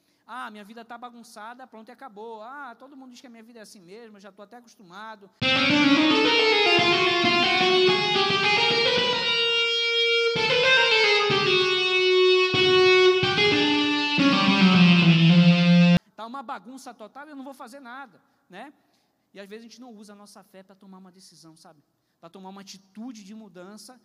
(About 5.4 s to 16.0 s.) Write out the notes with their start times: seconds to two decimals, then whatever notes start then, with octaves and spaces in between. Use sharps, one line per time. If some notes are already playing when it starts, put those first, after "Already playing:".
5.42 C4
5.56 C#4
5.70 D4
5.84 C#4
5.97 D#4
6.11 A4
6.25 A#4
6.39 A4
6.52 G#4
6.66 F4
6.79 F4
6.93 F#4
7.07 F4
7.25 F4
7.43 F#4
7.61 F#4
7.89 G#4
8.16 G4
8.30 G4
8.43 G#4
8.58 A#4
8.72 A#4
8.85 B4
8.98 B4
9.13 A#4
10.36 A4
10.50 B4
10.63 C5
10.77 A#4
10.91 A4
11.04 G#4
11.31 G4
11.46 F#4
12.55 F#4
13.23 G4
13.38 G#4
13.52 D4
14.20 C#4
14.33 G3
14.48 G3
14.61 F#3
14.75 F3
15.02 E3
15.29 F3